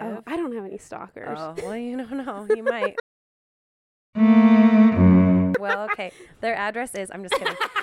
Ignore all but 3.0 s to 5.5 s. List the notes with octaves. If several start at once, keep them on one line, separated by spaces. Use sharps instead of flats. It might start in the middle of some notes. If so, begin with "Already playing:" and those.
A3 A#3
F#2